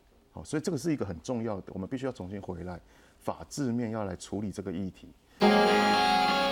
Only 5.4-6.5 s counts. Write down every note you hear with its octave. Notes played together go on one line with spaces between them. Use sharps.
F#3 G#3 A#3 C4 G#4 F6
G#2 G5
F#3 F#4
G2 C#5